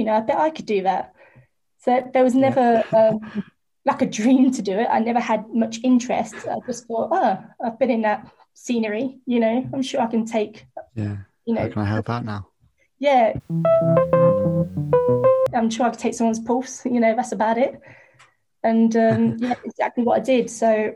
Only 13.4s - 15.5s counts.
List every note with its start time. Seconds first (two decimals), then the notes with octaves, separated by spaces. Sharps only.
13.50 E3
13.65 C2 E5
13.81 C3 E3
13.97 E2 C5
14.13 C3 E3 C5
14.29 G2
14.45 E3
14.61 F#2
14.77 D3
14.92 E2 B4
15.08 B2
15.24 C5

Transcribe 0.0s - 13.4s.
know, I bet I could do that. So there was never um, like a dream to do it. I never had much interest. I just thought, oh, I've been in that scenery, you know, I'm sure I can take, yeah, you know, how can I help out now? Yeah,